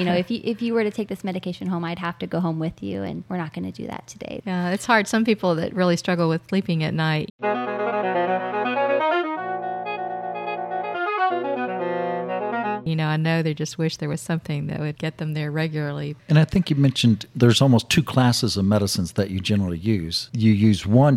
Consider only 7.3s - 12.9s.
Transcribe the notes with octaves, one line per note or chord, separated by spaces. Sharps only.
B2 G#3
B3
G#3
G#3
A#3
G#3
F#3
F3
F#3
F#3
G#3
B3
C#4
C#4
D#4
F4
D#4
A#2 F3 F#4
F#4
G#4
F#4
F#4
F#4
G#4
G#4
F#4
F#4
G#4
F4
G#4
F#4
B2 F4
C#4
B3
F#3
F3
F#3
G#3
A#3
G#3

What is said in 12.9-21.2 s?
you know, I know they just wish there was something that would get them there regularly. And I think you mentioned there's almost two classes of medicines that you generally use. You use one